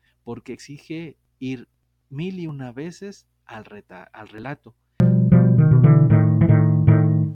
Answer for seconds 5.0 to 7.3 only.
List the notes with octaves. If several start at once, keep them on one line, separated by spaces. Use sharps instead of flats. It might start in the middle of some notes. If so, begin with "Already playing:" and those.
Already playing: B2 F3 G3
B2 F3 G3
D#3
B2
D3 E3
A2 D#3
E3
A2 D#3
A2 D#3